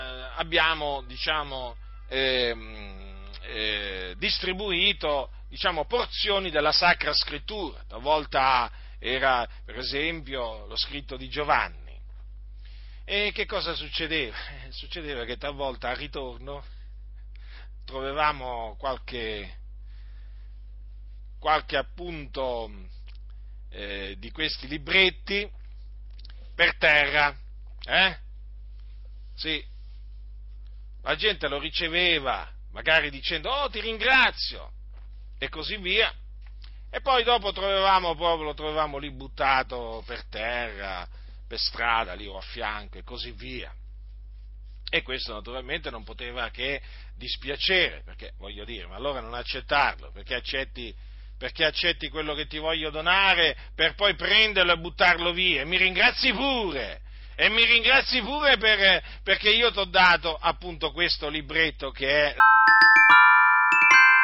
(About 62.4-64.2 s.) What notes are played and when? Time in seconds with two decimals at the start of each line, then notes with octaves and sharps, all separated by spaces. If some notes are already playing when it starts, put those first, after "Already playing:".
Already playing: A5 C6 E6 G6
62.68 A6
62.82 A6
62.96 D7
63.10 B5 D6 F6
63.72 E7
63.82 D7
63.91 C6 G6 C7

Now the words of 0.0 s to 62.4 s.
abbiamo diciamo, eh, eh, distribuito diciamo, porzioni della Sacra Scrittura, talvolta era per esempio lo scritto di Giovanni. E che cosa succedeva? Succedeva che talvolta al ritorno trovavamo qualche, qualche appunto eh, di questi libretti per terra. Eh? Sì. La gente lo riceveva, magari dicendo, oh ti ringrazio, e così via. E poi dopo trovavamo proprio, lo trovavamo lì buttato per terra, per strada, lì o a fianco, e così via. E questo naturalmente non poteva che dispiacere, perché voglio dire, ma allora non accettarlo, perché accetti perché accetti quello che ti voglio donare per poi prenderlo e buttarlo via. E mi ringrazi pure. E mi ringrazi pure per, perché io ti ho dato appunto questo libretto che è